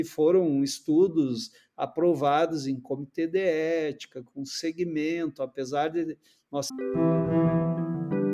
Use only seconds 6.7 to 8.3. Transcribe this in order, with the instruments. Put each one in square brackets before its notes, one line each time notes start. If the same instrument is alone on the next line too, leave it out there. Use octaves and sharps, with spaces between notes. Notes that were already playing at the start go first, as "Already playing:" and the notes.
Already playing: [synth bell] C4
G4 B4
[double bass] E3 [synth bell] C4
[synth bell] G4 B4
[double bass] E3 [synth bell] F3
[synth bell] B3 E4
F3
B3 E4
D3
G3 D4 G4 B4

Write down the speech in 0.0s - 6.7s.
foram estudos aprovados em comitê de ética, com segmento, apesar de nós